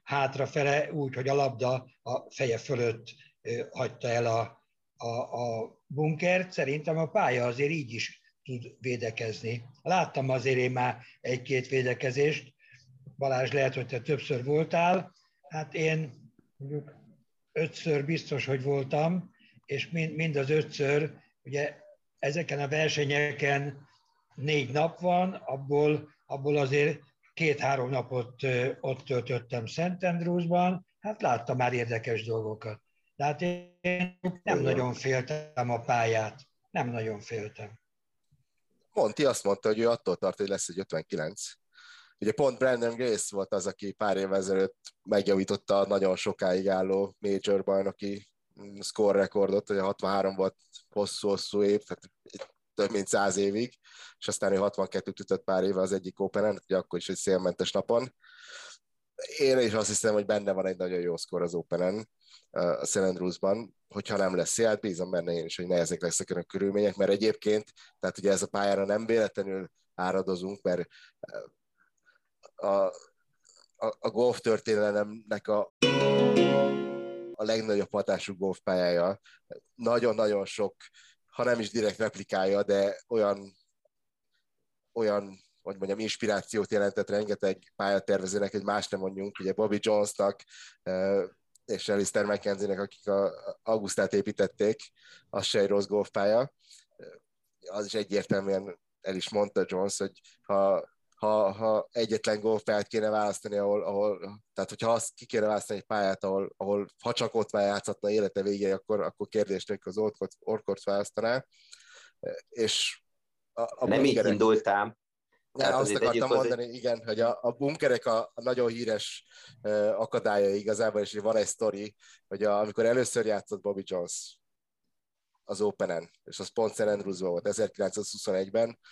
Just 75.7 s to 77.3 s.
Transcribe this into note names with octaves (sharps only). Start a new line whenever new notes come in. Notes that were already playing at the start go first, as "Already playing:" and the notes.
C#3 B4
G#3
B3
C#3 F4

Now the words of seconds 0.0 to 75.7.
hátrafele, úgy, hogy a labda a feje fölött hagyta el a, a, a bunkert. Szerintem a pálya azért így is tud védekezni. Láttam azért én már egy-két védekezést, Balázs lehet, hogy te többször voltál, hát én mondjuk ötször biztos, hogy voltam, és mind, mind az ötször, ugye ezeken a versenyeken négy nap van, abból, abból azért két-három napot ott töltöttem Szentendrúzban, hát láttam már érdekes dolgokat. De hát én nem nagyon féltem a pályát, nem nagyon féltem. Monti azt mondta, hogy ő attól tart, hogy lesz egy 59. Ugye pont Brandon Grace volt az, aki pár évvel ezelőtt megjavította a nagyon sokáig álló major bajnoki mm, score rekordot, a 63 volt hosszú-hosszú év, tehát több mint száz évig, és aztán ő 62 ütött pár éve az egyik Openen, ugye akkor is egy szélmentes napon. Én is azt hiszem, hogy benne van egy nagyon jó szkor az Openen, a St. Andrewsban, hogyha nem lesz hát bízom benne én is, hogy nehezek lesznek a körülmények, mert egyébként, tehát ugye ez a pályára nem véletlenül áradozunk, mert a, a, a golf történelemnek a,